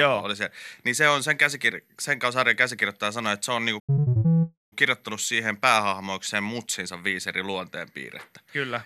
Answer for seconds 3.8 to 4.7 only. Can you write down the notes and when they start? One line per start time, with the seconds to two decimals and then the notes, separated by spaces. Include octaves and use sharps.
3.89 C#3
3.97 D3
4.06 B2
4.15 A2
4.24 E3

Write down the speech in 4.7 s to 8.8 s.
kirjoittanut siihen päähahmoikseen mutsinsa viisi eri luonteenpiirrettä. Kyllä.